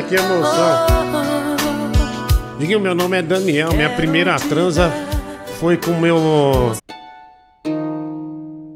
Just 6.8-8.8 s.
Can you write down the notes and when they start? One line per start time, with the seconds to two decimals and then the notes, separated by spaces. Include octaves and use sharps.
6.89 F#5 A5
7.65 D#3 F3 D#4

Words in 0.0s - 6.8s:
Que emoção. Diguinho, meu nome é Daniel. Minha primeira transa foi com meu.